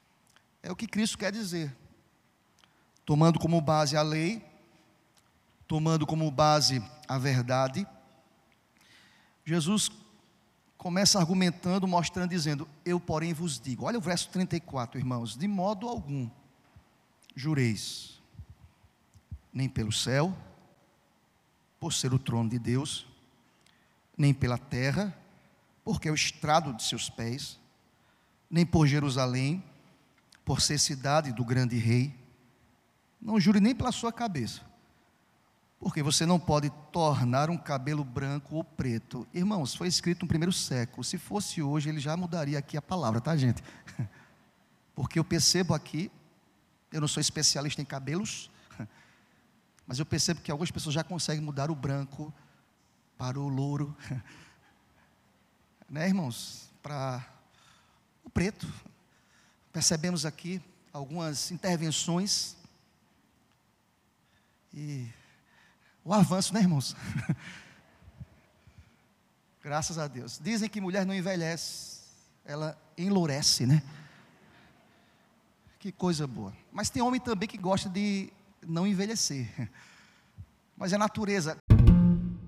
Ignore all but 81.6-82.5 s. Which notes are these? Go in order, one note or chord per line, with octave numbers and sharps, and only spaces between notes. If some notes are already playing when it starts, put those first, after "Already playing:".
A2
A#2
F3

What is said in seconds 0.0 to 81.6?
é o que Cristo quer dizer. Tomando como base a lei, tomando como base a verdade, Jesus começa argumentando, mostrando, dizendo: Eu, porém, vos digo. Olha o verso 34, irmãos: De modo algum jureis. nem pelo céu, por ser o trono de Deus, nem pela terra, porque é o estrado de seus pés, nem por Jerusalém, por ser cidade do grande rei. Não jure nem pela sua cabeça, porque você não pode tornar um cabelo branco ou preto. Irmãos, foi escrito no primeiro século. Se fosse hoje, ele já mudaria aqui a palavra, tá, gente? Porque eu percebo aqui, eu não sou especialista em cabelos, mas eu percebo que algumas pessoas já conseguem mudar o branco para o louro, né, irmãos? Para o preto. Percebemos aqui algumas intervenções e o avanço, né, irmãos? Graças a Deus. Dizem que mulher não envelhece, ela enlourece, né? Que coisa boa. Mas tem homem também que gosta de não envelhecer. Mas é natureza.